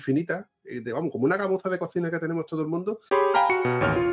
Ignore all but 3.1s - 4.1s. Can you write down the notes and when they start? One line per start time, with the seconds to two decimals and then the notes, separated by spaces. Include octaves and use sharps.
3.11 G4 G#4 C#5 B5 C6
3.34 F5 G5 G#5 A#5 B5 F6
3.49 F#4 C#7
3.65 B2
3.81 A1 D#2 C#5 F6
3.96 F4